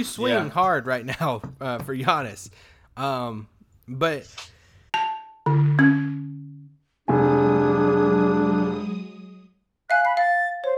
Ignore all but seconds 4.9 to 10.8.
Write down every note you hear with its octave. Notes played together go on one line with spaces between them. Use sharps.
A5
D3
C#4
F1 F#3 G#3 D4 G#4 G#5 D#6
E5 F5 G#5 F#6
B5 C7
F5 A6
C5 C#5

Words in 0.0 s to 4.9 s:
swing Yeah. hard right now uh, for Giannis. Um, but